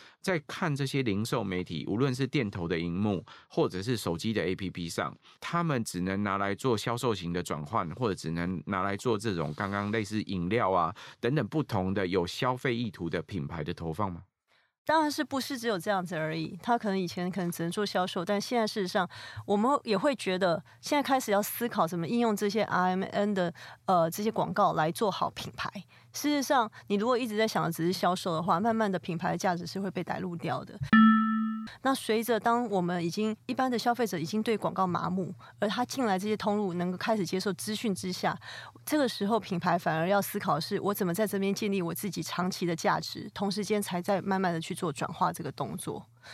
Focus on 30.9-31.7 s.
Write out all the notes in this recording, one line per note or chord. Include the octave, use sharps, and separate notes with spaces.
A3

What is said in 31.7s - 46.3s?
那随着当我们已经一般的消费者已经对广告麻木，而他进来这些通路能够开始接受资讯之下，这个时候品牌反而要思考的是我怎么在这边建立我自己长期的价值，同时间才在慢慢的去做转化这个动作。